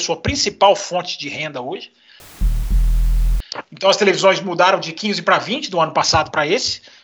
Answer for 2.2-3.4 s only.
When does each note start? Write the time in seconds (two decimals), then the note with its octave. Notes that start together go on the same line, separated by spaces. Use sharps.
2.41 D#1
2.71 E1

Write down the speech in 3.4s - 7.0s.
Então as televisões mudaram de 15 para 20 do ano passado para esse,